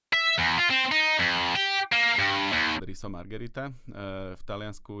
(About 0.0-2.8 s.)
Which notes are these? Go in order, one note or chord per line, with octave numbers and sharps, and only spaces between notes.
E5
E2
F4
C4
D#4
F2
G4
A#3
G2
D#2